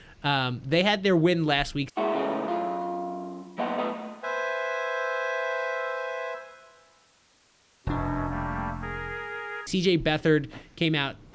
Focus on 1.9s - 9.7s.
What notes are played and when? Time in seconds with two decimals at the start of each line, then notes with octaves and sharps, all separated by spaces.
1.97 G#3 A#3 E4 F#4
2.14 C#3 E3 G#3 A3 C#4
2.45 F#2 F4
3.58 F#3 A#3 B3 D#5 F5 F#5
3.78 A3 B3 B4 D#5
4.23 B4 C5 E5 G#5
7.87 F1 F#2 B2 D4
8.30 G3 A3 A#3
8.82 G#4 A#4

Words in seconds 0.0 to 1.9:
um, they had their win last week.